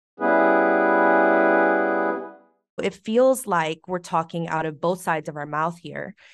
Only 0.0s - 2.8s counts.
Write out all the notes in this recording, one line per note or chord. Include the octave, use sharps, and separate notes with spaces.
G3 B3 C#4 E4 G#4 B4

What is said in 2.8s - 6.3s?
it feels like we're talking out of both sides of our mouth here